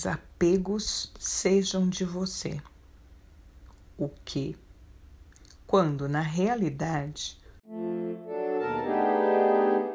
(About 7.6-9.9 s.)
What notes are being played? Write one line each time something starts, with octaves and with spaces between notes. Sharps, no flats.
F2 A3
F#3 D4 A4
D#2 B2 A4 A#4 A5
A3 B3 D4 D#4 G4 G#4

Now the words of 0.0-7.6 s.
apegos sejam de você. O que, quando na realidade